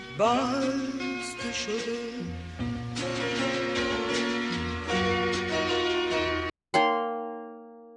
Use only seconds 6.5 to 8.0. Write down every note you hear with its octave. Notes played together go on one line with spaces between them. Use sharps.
A#3 D#4 C#5 G5 C6